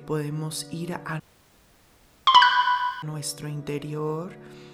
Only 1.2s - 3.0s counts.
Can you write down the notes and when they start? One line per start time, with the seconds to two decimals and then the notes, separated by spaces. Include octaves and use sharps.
2.27 C6
2.35 B5
2.42 F#6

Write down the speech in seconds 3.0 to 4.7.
nuestro interior,